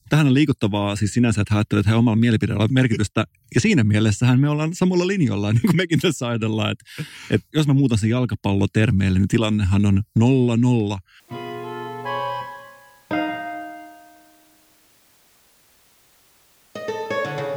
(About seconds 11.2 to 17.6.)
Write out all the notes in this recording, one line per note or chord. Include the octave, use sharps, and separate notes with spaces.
B2 B3 F4 G#4 B5
A4
C5 C#5 G#5 B5 C6
D#4 F5
D#5
A4
C#5
D3
C#3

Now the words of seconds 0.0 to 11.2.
Tähän on liikuttavaa siis sinänsä, että hän ajattelee, että hän omalla mielipiteellä on merkitystä. Ja siinä mielessähän me ollaan samalla linjalla, niin kuin mekin tässä ajatellaan, että, että jos mä muutan sen jalkapallotermeille, niin tilannehan on nolla nolla,